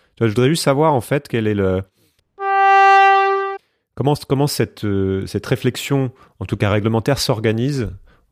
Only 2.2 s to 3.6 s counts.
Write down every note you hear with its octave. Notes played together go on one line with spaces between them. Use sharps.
G4